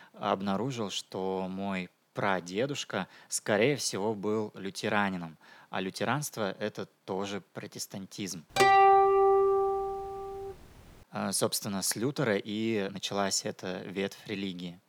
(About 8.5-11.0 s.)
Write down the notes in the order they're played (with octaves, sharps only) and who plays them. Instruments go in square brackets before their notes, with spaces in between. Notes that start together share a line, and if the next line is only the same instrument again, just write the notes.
[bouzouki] G4 G5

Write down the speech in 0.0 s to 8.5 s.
обнаружил, что мой прадедушка, скорее всего, был лютеранином. А лютеранство— это тоже протестантизм.